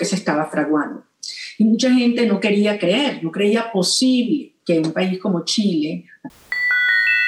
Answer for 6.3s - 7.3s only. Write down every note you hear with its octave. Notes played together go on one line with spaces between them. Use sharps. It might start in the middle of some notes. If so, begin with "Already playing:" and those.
B6
F#6
A#6
E7